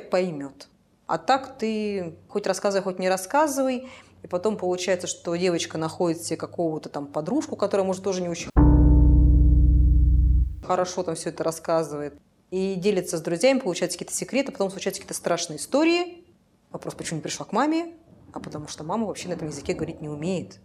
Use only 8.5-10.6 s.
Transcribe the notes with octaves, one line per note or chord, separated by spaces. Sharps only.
F1 B1 D#3 D4